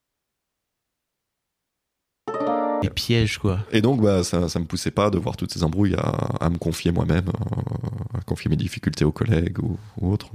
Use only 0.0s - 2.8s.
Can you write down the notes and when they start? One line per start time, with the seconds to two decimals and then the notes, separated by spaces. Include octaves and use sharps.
2.28 A4
2.34 D#5
2.40 D4
2.47 A#3